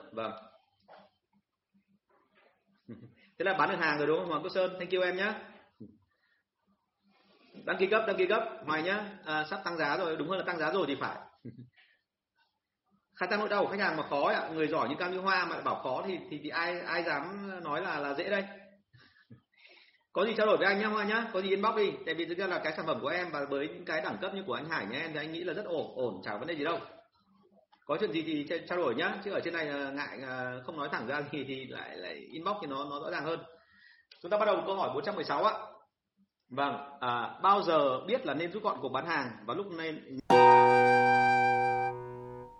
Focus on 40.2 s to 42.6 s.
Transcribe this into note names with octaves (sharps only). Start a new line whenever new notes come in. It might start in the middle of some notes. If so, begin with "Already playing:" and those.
B2 B3 D#5 G5 A#5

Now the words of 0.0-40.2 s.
Vâng. Thế là bán được hàng rồi đúng không hoàng quốc sơn? Thank you em nhé đăng ký cấp đăng ký cấp hoài nhá. À, sắp tăng giá rồi. Đúng hơn là tăng giá rồi thì phải. khai thác nỗi đau của khách hàng mà khó ạ. Người giỏi như cam như hoa mà bảo khó thì thì, thì ai ai dám nói là là dễ đây? Có gì trao đổi với anh nhá hoa nhá. Có gì inbox đi. Tại vì thực ra là cái sản phẩm của em và với những cái đẳng cấp như của anh Hải nhá em thì anh nghĩ là rất ổn ổn chả vấn đề gì đâu. Có chuyện gì thì trao đổi nhá. Chứ ở trên này à, ngại à, không nói thẳng ra thì thì lại lại inbox thì nó nó rõ ràng hơn. Chúng ta bắt đầu câu hỏi 416 ạ. Vâng à, bao giờ biết là nên rút gọn cuộc bán hàng và lúc nên